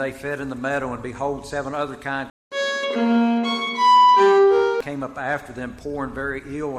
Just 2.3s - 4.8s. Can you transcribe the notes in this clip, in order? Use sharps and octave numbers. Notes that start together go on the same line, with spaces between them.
C#5
A#3
C#6
B5
G4
A#4